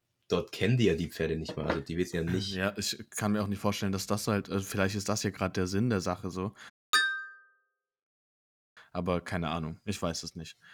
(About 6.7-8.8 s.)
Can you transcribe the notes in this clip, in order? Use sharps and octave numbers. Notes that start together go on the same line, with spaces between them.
D#6 G6 A6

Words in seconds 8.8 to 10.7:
aber keine Ahnung, ich weiß es nicht.